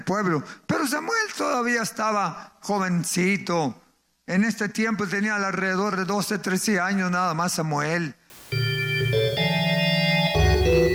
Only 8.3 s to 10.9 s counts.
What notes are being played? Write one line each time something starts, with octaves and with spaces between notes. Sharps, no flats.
A#2 D3 G4
C3 A4 C#5
D#3 F3 D5 E5 G#5 A5
C#2 F#2 D#3 F#4 G#4 F#5
E3 F4 F#4 B4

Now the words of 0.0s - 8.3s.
pueblo. Pero Samuel todavía estaba jovencito. En este tiempo tenía alrededor de 12, 13 años nada más Samuel.